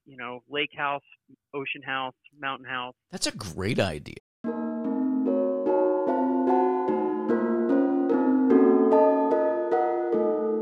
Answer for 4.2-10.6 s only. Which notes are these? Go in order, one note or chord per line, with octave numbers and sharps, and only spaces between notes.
A#3 D#4 A#4
A3 C4 D#4
F#4 A#4 C#5
D#4 F#4 A#4 C#5 A5
C4 F4 C5 F5 A5
F#4 C5 F#5 A5
A3 D#4 F#4 C5
A#3 F4 A#4
C#4 F4 C5
C4 D#4 A#4
A#3 C#4 F#4 A4
C#4 A4 D#5 A5
F4 A#4 D#5
F4 A#4 D#5 F#5
A3 D#4 A4